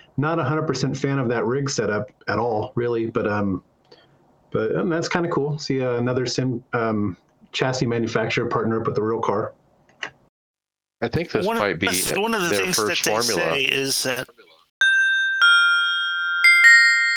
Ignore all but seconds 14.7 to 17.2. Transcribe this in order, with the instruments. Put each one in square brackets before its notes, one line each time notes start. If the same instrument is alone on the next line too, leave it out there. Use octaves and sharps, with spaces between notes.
[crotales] G6
F6
C7
A#6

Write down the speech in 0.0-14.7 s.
Not a hundred percent fan of that rig setup at all, really, but um, but um, that's kind of cool. See uh, another sim um, chassis manufacturer partner up with the real car. I think this one might of, be one of the things that they formula. say is that